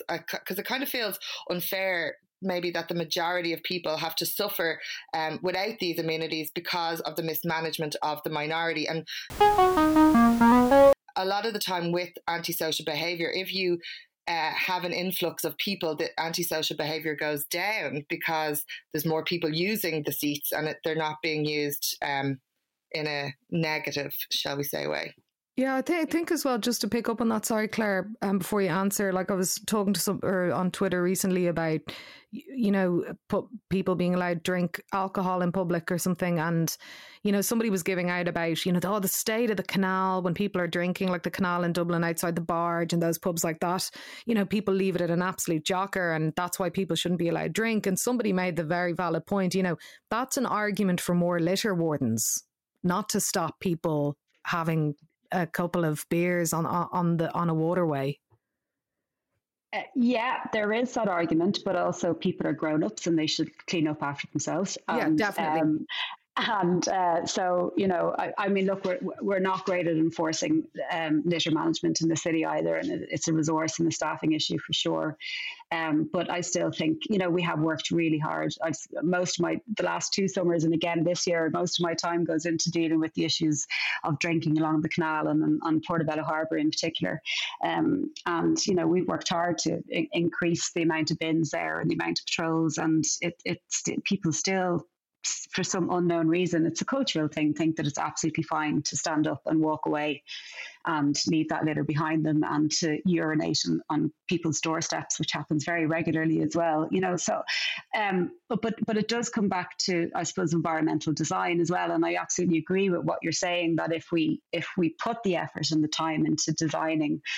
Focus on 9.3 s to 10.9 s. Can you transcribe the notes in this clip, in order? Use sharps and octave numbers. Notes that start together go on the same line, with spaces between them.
G#4
F#4
D#4
D#4
A#3
A#3
B3
C#4